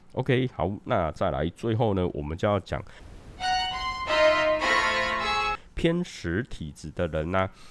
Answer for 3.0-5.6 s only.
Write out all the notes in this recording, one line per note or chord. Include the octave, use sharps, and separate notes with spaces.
F#5 A#5 F#6
C6
D#4 F4 D#5 E5 C6
A3 F4 C5 B5 C#6 A#6
G#4 C#6 E6